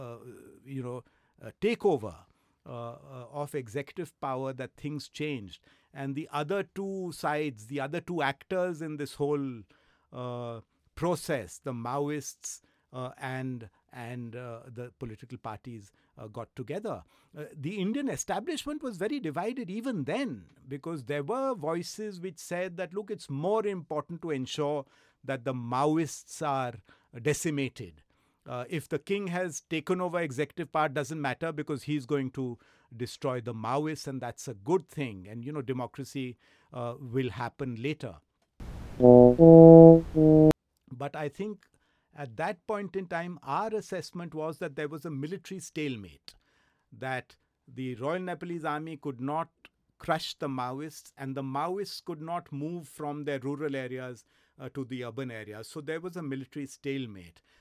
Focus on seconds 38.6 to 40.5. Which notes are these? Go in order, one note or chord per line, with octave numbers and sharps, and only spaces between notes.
B2
E3
D#3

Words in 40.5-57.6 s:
But i think at that point in time our assessment was that there was a military stalemate that the royal nepalese army could not crush the maoists and the maoists could not move from their rural areas uh, to the urban areas. So there was a military stalemate.